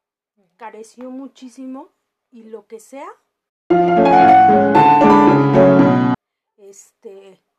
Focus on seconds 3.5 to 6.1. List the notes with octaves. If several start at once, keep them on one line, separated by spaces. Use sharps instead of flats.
F3 F5
F5
A3 C#4
G#5
F#5
A2 F5
F#5
G#3 C#4
D3 A5
G#3 D4
B5
C#3
F#3 A3 C#4
B2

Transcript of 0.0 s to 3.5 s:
Careció muchísimo y lo que sea,